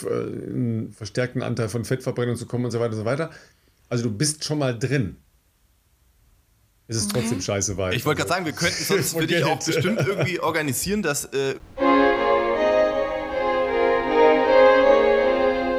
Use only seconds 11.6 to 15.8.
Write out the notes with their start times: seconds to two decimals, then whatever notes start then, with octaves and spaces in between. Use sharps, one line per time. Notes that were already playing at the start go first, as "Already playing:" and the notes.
11.79 C#4 F4 G#4 C5
12.17 A#3 F4 G#4 C#5
12.56 C4 D#4 G#4 D#5
12.93 C4 D#4 G#4 C#5
13.32 C4 F4 G#4 C5
13.70 C4 F4 G#4 A#4
14.08 C4 D#4 G#4 A#4
14.47 C#4 G#4 C5
14.84 A#3 D#4 G#4 C#5
15.23 C4 F4 G#4 C5